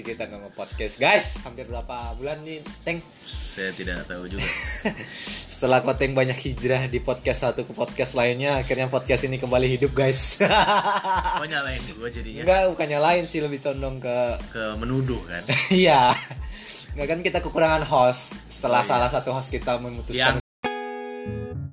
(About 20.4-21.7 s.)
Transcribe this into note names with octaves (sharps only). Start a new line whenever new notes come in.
B3 G#4
D#2 A2 G#3
E2 G2 C#3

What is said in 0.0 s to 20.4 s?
kita nggak nge-podcast, guys. Hampir berapa bulan nih, Teng? Saya tidak tahu juga. Setelah Koteng banyak hijrah di podcast satu ke podcast lainnya, akhirnya podcast ini kembali hidup, guys. Kok nyalain gue jadinya Enggak, bukannya lain sih, lebih condong ke ke menuduh kan? Iya. Enggak kan kita kekurangan host setelah Oh, iya. salah satu host kita memutuskan